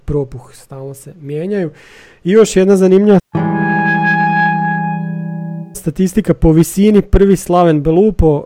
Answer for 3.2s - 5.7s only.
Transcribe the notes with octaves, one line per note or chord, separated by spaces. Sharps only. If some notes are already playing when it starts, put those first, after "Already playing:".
E3 G3 G#3 G#5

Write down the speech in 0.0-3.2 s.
propuh, stalno se mijenjaju. I još jedna zanimljiva